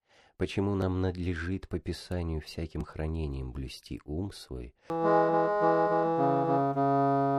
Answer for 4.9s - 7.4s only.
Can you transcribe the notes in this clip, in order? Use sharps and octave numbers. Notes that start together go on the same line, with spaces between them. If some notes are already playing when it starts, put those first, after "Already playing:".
Already playing: E3
G#3
G#3
E3
E3
C#3
C#3
C#3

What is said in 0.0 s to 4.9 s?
почему нам надлежит по Писанию всяким хранением блюсти ум свой,